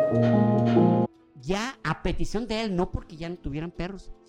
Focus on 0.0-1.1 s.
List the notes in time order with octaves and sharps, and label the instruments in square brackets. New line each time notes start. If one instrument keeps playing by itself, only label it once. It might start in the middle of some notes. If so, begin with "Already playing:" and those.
Already playing: [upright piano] D#5
A#2
G#3
A#2
F3 G#3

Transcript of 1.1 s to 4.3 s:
ya a petición de él, no porque ya no tuvieran perros,